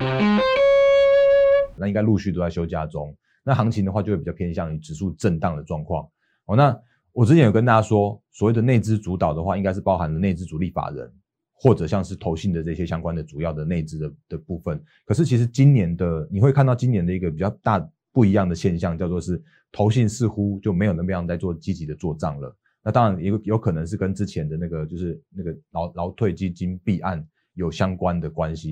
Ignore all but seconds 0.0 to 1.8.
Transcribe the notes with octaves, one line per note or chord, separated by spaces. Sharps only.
C3
G#3
C5
C#5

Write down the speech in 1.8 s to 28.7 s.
那应该陆续都在休假中。那行情的话，就会比较偏向于指数震荡的状况。哦，那我之前有跟大家说，所谓的内资主导的话，应该是包含了内资主力法人，或者像是投信的这些相关的主要的内资的的部分。可是其实今年的你会看到今年的一个比较大不一样的现象，叫做是投信似乎就没有那么样在做积极的做账了。那当然有有可能是跟之前的那个就是那个劳劳退基金弊案有相关的关系。